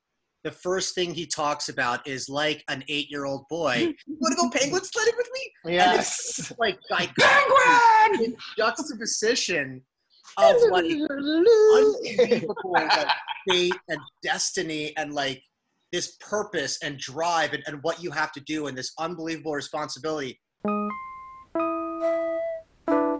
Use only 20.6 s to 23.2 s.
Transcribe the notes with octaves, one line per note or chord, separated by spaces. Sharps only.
G#3 D#6
C6
E4 D#6
E5
D4 E4 B4